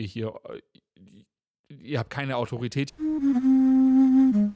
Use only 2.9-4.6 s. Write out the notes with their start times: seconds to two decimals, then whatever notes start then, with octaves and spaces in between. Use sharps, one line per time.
3.00 D#4
3.20 C#4
3.34 B3
3.41 C4
4.33 G#3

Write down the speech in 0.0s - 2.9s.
ihr hier? Ihr habt keine Autorität